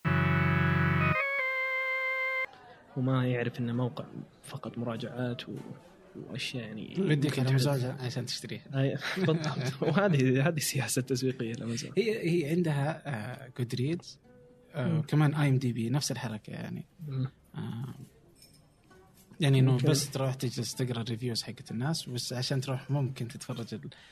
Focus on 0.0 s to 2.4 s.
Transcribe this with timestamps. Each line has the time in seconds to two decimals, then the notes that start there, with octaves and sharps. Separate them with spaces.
0.05 F#2 C#3 E3
1.01 D#5
1.15 C5
1.20 C#5
1.39 C5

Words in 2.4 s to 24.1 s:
وما يعرف إنه موقع فقط مراجعات و... وأشياء يعني. بدك على عشان تشتريها. بالضبط. وهذه هذه سياسة تسويقية لامازون هي هي عندها Goodreads آه كمان IMDb نفس الحركة يعني. يعني إنه بس تروح تجلس تقرأ ال reviews حقت الناس بس عشان تروح ممكن تتفرج